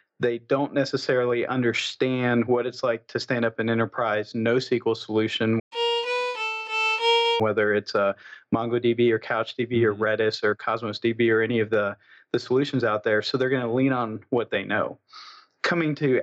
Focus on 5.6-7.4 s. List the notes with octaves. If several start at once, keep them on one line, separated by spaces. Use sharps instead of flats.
A#4
B4
A4
A4
A#4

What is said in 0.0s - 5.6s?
they don't necessarily understand what it's like to stand up an enterprise NoSQL solution,